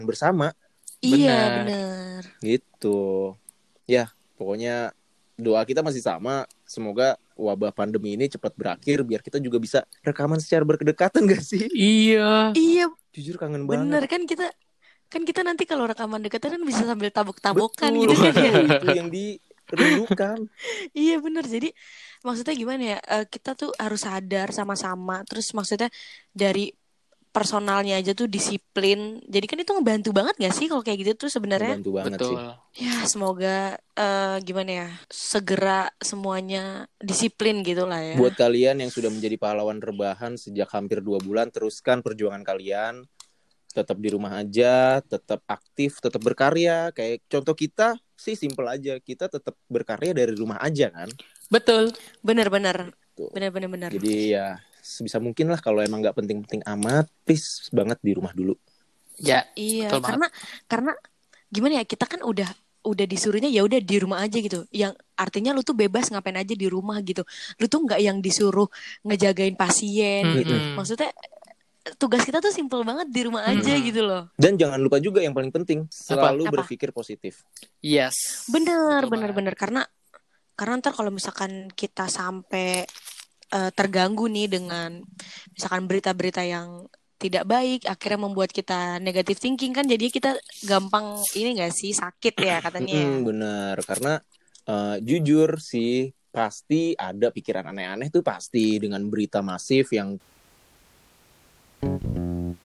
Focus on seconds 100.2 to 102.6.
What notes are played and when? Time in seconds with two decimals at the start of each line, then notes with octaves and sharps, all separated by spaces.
101.83 F#2 C#3
102.01 D1 A#1
102.16 F2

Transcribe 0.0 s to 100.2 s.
bersama Iya Benar. gitu ya pokoknya doa kita masih sama. Semoga wabah pandemi ini cepat berakhir biar kita juga bisa rekaman secara berkedekatan gak sih? Iya. Iya. Jujur kangen bener banget kan kita kan kita nanti kalau rekaman dekat kan bisa sambil tabok-tabokan gitu kan ya. itu yang dirindukan. Iya bener. Jadi maksudnya gimana ya? Eh, kita tuh harus sadar sama-sama. Terus maksudnya dari personalnya aja tuh disiplin. Jadi kan itu ngebantu banget gak sih kalau kayak gitu tuh sebenarnya? Membantu banget Betul. sih ya semoga eh, gimana ya segera semuanya disiplin gitu lah ya. Buat kalian yang sudah menjadi pahlawan rebahan sejak hampir dua bulan teruskan perjuangan kalian. Tetap di rumah aja tetap aktif tetap berkarya. Kayak contoh kita sih simple aja. Kita tetap berkarya dari rumah aja kan? Betul. bener-bener bener jadi ya sebisa mungkin lah kalau emang nggak penting-penting amat please banget di rumah dulu Ya. Iya, Betul banget. karena karena gimana ya kita kan udah udah disuruhnya ya udah di rumah aja gitu. Yang artinya lu tuh bebas ngapain aja di rumah gitu. Lu tuh nggak yang disuruh ngejagain pasien. gitu. Mm-mm. Maksudnya tugas kita tuh simple banget di rumah aja Mm-mm. gitu loh. dan jangan lupa juga yang paling penting selalu Apa? berpikir positif Yes. Bener, Betul bener, banget. bener. Karena karena ntar kalau misalkan kita sampai eh, terganggu nih dengan misalkan berita-berita yang tidak baik, akhirnya membuat kita negatif thinking kan, jadi kita gampang ini gak sih sakit ya katanya. ya. Mm-mm, bener karena eh, jujur sih pasti ada pikiran aneh-aneh tuh pasti dengan berita masif yang